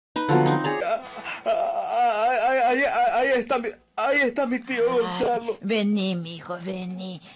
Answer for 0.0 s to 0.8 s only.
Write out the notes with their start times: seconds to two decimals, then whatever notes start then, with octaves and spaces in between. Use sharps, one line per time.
0.16 D#4 B4
0.29 D3 F3 F#3 B3
0.46 C4 D#4
0.64 G#4 C#5 D5 A#5